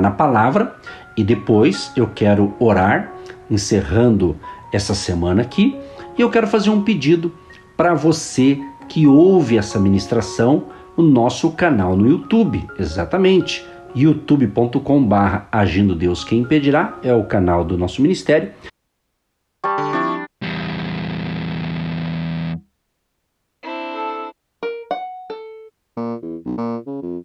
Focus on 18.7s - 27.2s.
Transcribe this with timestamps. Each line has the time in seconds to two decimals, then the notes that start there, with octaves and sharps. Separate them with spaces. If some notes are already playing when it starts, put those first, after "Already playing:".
19.64 G3 A5 C#6
19.78 D3
19.93 F3 C4 D4 E4
20.42 E2 G3
23.63 C4 D4 E4
23.95 A4
24.63 A#4
24.91 F#5
25.30 A4
25.97 A#2
26.22 E2
26.46 B1
26.58 A#2
26.87 C#3
27.02 F2